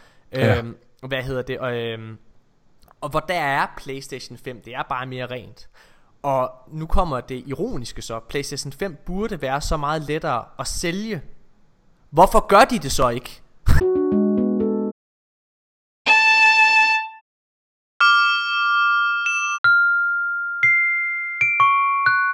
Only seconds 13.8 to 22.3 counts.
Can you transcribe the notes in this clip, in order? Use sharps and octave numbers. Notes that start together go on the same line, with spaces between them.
F#4
D4
G#3
B3
A4
A5
D6 F6
E7
F6
C7
D7
C#6
F#6